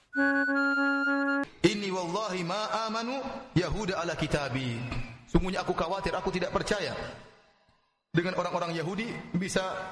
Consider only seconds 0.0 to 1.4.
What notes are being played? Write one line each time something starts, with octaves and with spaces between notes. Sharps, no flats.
C#4 F#6
F#6
C#4
F6
C#4
C#4
F6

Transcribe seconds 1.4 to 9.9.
Ini wallahi ma amanu Yahuda ala kitabi. Sungguhnya aku khawatir, aku tidak percaya dengan orang-orang Yahudi bisa